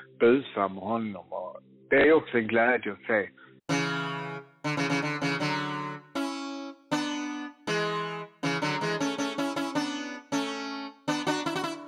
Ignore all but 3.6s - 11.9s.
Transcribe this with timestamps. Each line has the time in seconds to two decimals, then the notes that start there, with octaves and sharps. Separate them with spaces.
3.69 C#3 E3
4.64 D3
4.77 C#3 E3
4.90 C#3 E3
5.02 D3
5.22 C#3 E3
5.40 D3 F#3
6.15 C#4 E4
6.91 B3 D4
7.67 E3 G#3
8.43 C#3 E3
8.62 D3 F#3
8.81 E3 G#3
9.00 A3 C#4
9.18 A3 C#4
9.38 C#4 E4
9.56 C#4 E4
9.75 B3 D4
10.32 A3 C#4
11.08 B3 D4
11.27 D4 F#4
11.46 E4
11.55 F#4
11.64 E4